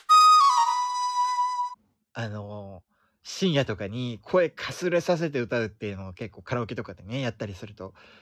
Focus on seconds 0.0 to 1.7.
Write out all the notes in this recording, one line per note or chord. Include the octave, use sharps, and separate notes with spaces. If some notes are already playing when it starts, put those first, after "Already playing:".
D#6
C#6
B5
A#5
B5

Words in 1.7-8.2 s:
あの深夜とかに声かすれさせて歌うっていうのを結構カラオケとかでね、やったりすると、